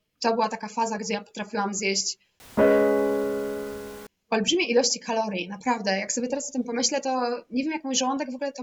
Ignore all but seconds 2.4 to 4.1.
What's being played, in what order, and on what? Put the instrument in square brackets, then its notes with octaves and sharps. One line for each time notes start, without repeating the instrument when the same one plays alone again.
[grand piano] G#3 C#4 G#4 B4 D#5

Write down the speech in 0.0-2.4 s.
to była taka faza, gdzie ja potrafiłam zjeść